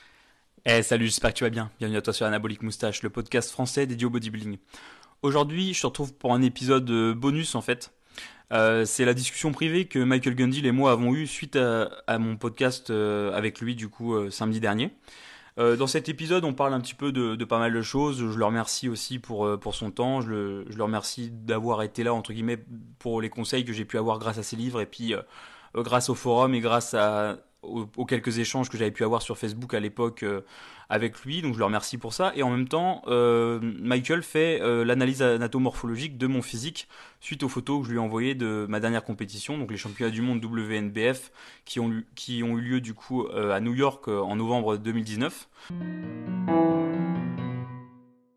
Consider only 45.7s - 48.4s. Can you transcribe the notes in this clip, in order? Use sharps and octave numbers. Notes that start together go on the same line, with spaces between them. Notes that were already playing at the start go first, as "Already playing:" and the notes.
Already playing: F3
D#4
A#2
F#3
E3 C4
D3
F3
B2
B2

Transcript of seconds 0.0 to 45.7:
Eh salut, j'espère que tu vas bien. Bienvenue à toi sur Anabolic Moustache, le podcast français dédié au bodybuilding. Aujourd'hui, je te retrouve pour un épisode bonus en fait. Euh, c'est la discussion privée que Michael Gundil et moi avons eue suite à, mon podcast euh, avec lui du coup euh, samedi dernier. dans cet épisode, on parle un petit peu de, pas mal de choses. Je le remercie aussi pour pour son temps. Je le, je le remercie d'avoir été là entre guillemets pour les conseils que j'ai pu avoir grâce à ses livres et puis grâce au forum et grâce à aux, quelques échanges que j'avais pu avoir sur Facebook à l'époque euh, avec lui, donc je le remercie pour ça. Et en même temps, euh, Michael fait euh, l'analyse anatomorphologique de mon physique suite aux photos que je lui ai envoyées de ma dernière compétition, donc les championnats du monde WNBF qui ont, qui ont eu lieu du coup à New York en novembre 2019,